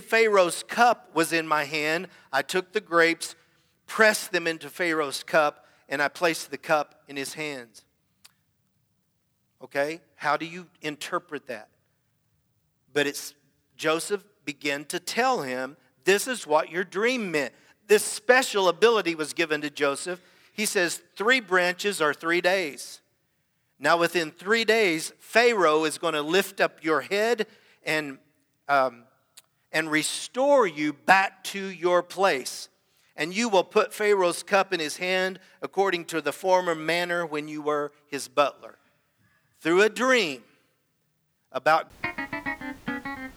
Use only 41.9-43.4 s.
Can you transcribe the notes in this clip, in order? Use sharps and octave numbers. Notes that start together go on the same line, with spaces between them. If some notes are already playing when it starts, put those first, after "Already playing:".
D#4 F4
C#4 D#4
D4 E4
C#4 D#4
C4 D4
B3 C#4
C#4
C4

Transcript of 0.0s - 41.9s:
Pharaoh's cup was in my hand. I took the grapes, pressed them into Pharaoh's cup, and I placed the cup in his hands. Okay? How do you interpret that? But it's Joseph began to tell him, This is what your dream meant. This special ability was given to Joseph he says three branches are three days. Now, within three days, Pharaoh is going to lift up your head and um, and restore you back to your place. And you will put Pharaoh's cup in his hand according to the former manner when you were his butler. Through a dream about